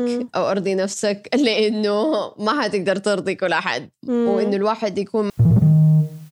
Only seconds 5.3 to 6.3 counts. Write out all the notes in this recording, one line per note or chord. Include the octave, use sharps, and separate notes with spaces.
A#2
E3
A#2
G3
D#3